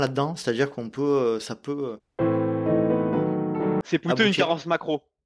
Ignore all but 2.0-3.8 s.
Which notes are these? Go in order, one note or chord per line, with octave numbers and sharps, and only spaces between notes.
A2 E3 A3 C4 C5
A2 E3 A3 D#4 D#5
B3 B4
D#3 F#3 A3 B3 B4
A4
D#3 F#3 G3 A3 G4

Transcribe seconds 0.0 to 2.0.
là-dedans, c'est-à-dire qu'on peut, ça peut.